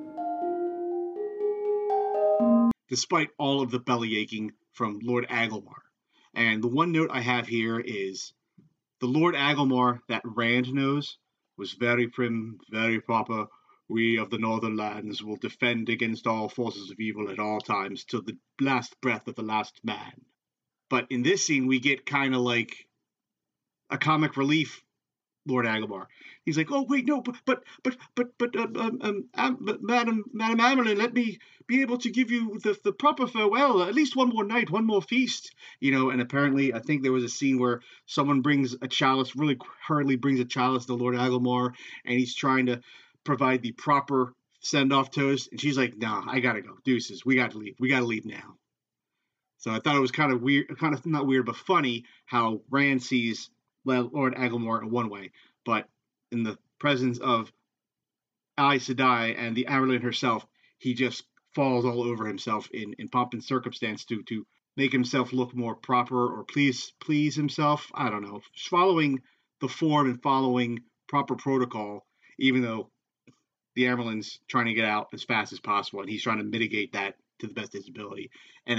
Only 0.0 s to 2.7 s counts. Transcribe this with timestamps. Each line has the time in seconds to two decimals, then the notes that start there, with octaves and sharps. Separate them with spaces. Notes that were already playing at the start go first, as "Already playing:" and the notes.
Already playing: D#4
0.17 F5
0.42 F4
0.67 F4
0.91 G5
1.16 G#4
1.40 G#4
1.65 G#4
1.90 G5
2.14 D#5
2.40 A#3